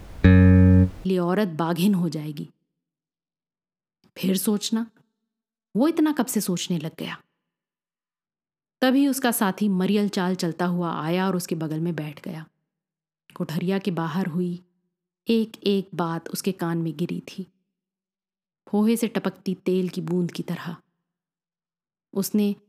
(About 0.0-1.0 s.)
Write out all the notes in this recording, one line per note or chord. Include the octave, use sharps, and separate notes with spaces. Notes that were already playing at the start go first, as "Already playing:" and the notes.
F#2